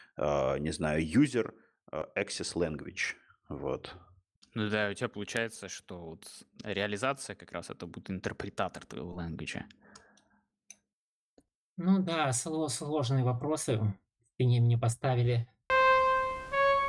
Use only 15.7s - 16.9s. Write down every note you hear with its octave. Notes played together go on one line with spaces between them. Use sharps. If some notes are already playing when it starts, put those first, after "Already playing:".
Already playing: C5
C#5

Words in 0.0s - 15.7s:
э, не знаю, user э, access language. Вот. Ну да, у тебя получается, что вот реализация как раз это будет интерпретатор твоего language. Ну да, сло- сложные вопросы они мне поставили.